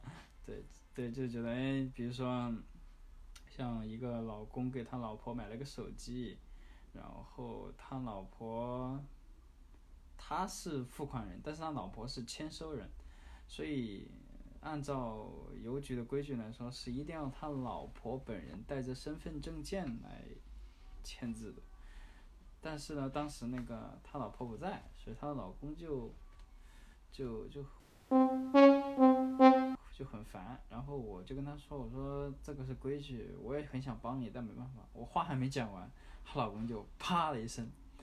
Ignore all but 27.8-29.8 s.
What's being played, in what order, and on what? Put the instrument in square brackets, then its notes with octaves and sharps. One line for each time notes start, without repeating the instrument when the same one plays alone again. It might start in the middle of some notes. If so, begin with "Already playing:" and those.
[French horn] C4
C#4
C4
C4